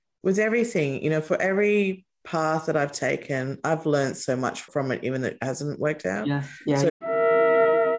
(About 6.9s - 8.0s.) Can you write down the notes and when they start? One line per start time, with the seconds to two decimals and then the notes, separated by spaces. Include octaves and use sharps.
7.06 A#4 E5